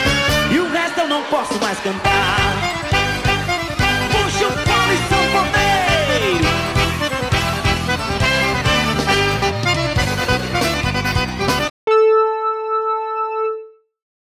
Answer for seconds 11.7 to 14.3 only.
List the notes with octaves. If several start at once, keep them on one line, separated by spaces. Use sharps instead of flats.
A4 E6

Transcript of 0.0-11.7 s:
E o resto eu não posso mais cantar. Puxa o pau e sanfoneiro